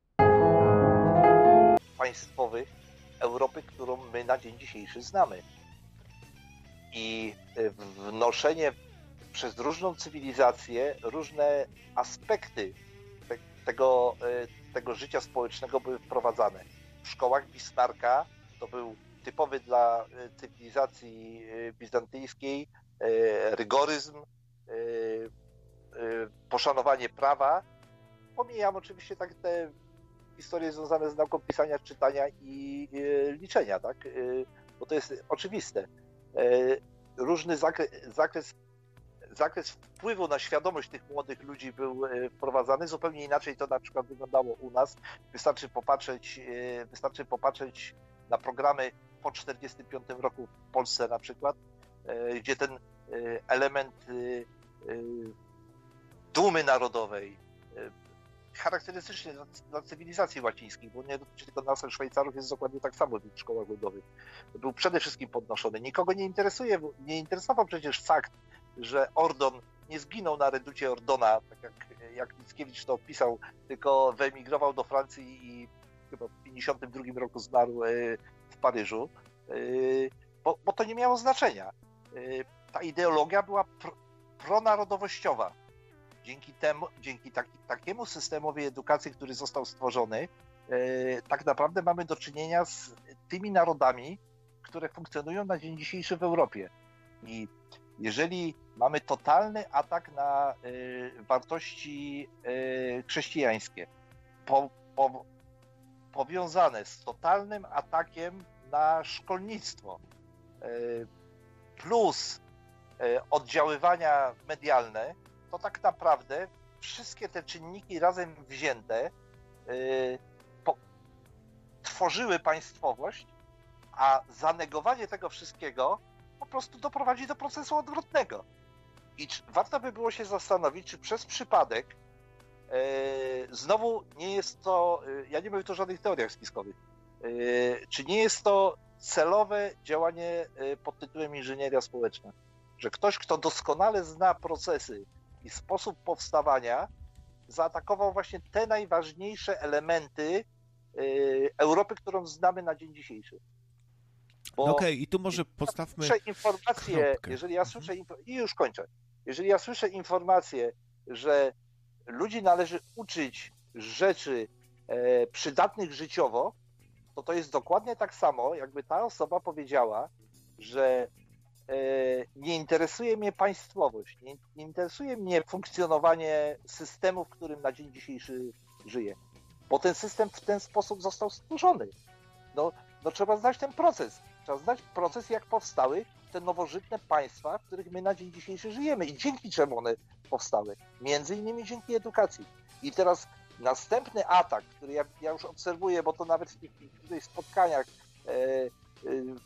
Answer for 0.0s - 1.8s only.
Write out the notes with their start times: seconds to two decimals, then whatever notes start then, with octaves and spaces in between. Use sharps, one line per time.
0.19 G#1 G#4
0.40 E3
0.60 G#2
0.81 G#1
1.03 E3
1.15 F4
1.24 E3 G#4
1.45 A3 F4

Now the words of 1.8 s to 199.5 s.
państwowych Europy, którą my na dzień dzisiejszy znamy. I e, wnoszenie przez różną cywilizację różne aspekty te, tego, e, tego życia społecznego były wprowadzane. W szkołach Bismarcka to był typowy dla e, cywilizacji bizantyjskiej rygoryzm, poszanowanie prawa. Pomijam oczywiście tak te historie związane z nauką pisania, czytania i e, liczenia, tak? E, bo to jest oczywiste. E, różny zakres, zakres, zakres wpływu na świadomość tych młodych ludzi był wprowadzany. Zupełnie inaczej to na przykład wyglądało u nas. Wystarczy popatrzeć, wystarczy popatrzeć na programy po 1945 roku w Polsce na przykład, gdzie ten element dumy narodowej, charakterystyczny dla, dla, cywilizacji łacińskiej, bo nie dotyczy tylko nas, Szwajcarów, jest dokładnie tak samo w szkołach ludowych. Był przede wszystkim podnoszony. Nikogo nie interesuje, nie interesował przecież fakt, że Ordon nie zginął na reducie Ordona, tak jak, jak Mickiewicz to opisał, tylko wyemigrował do Francji i chyba w 1952 roku zmarł e, Paryżu, e, bo, bo to nie miało znaczenia. E, ta ideologia była pronarodowościowa Dzięki temu, dzięki taki, takiemu systemowi edukacji, który został stworzony, e, tak naprawdę mamy do czynienia z tymi narodami, które funkcjonują na dzień dzisiejszy w Europie. I jeżeli mamy totalny atak na y, wartości y, chrześcijańskie, po, po, powiązane z totalnym atakiem na szkolnictwo, y, plus oddziaływania medialne, to tak naprawdę wszystkie te czynniki razem wzięte po, tworzyły państwowość, a zanegowanie tego wszystkiego po prostu doprowadzi do procesu odwrotnego. I warto by było się zastanowić, czy przez przypadek znowu nie jest to, yy, ja nie mówię tu o żadnych teoriach spiskowych, yy, czy nie jest to celowe działanie pod tytułem inżynieria społeczna. Że ktoś, kto doskonale zna procesy i sposób powstawania zaatakował właśnie te najważniejsze elementy Europy, którą znamy na dzień dzisiejszy. No okej, okay, i tu może postawmy. Słyszę informacje, jeżeli ja słyszę, i już kończę. Jeżeli ja słyszę informację, że ludzi należy uczyć rzeczy e, przydatnych życiowo, to to jest dokładnie tak samo, jakby ta osoba powiedziała, że E, nie interesuje mnie państwowość, nie, nie, interesuje mnie funkcjonowanie systemu, w którym na dzień dzisiejszy żyję, bo ten system w ten sposób został stworzony. No, no trzeba znać ten proces. Trzeba znać proces, jak powstały te nowożytne państwa, w których my na dzień dzisiejszy żyjemy i dzięki czemu one powstały. Między innymi dzięki edukacji. I teraz następny atak, który ja, ja już obserwuję, bo to nawet w tych, w spotkaniach e, Y,